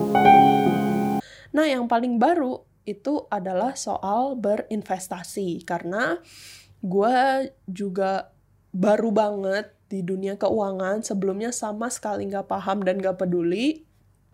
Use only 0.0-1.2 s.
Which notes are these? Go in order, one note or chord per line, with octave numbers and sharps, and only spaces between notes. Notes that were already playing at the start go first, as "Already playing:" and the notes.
Already playing: C#3 F3 G#3
F#5
C#3 G5
F3 G#3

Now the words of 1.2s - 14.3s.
Nah, yang paling baru itu adalah soal berinvestasi karena gue juga baru banget di dunia keuangan sebelumnya sama sekali nggak paham dan nggak peduli